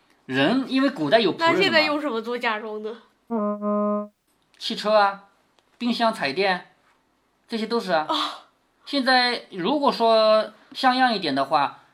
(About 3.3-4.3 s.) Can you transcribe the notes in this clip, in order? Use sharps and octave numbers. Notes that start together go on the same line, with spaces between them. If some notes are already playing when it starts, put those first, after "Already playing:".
A#3
G#3
G#3